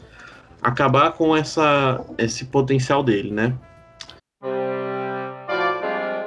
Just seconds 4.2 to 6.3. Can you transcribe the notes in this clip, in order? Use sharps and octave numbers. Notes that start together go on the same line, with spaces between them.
C3 G3
A2 F3 F4 F#4 D5
F3 G3 G#3 C4 D4 F4